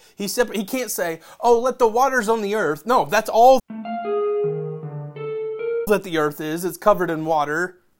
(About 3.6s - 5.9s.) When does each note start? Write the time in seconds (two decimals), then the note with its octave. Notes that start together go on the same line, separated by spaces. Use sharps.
3.70 A3
3.85 F5
4.05 G#4
4.44 D#3
4.83 D3
5.16 A4
5.59 A#4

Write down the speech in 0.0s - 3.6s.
He separ- He can't say, "Oh, let the waters on the earth." No, that's all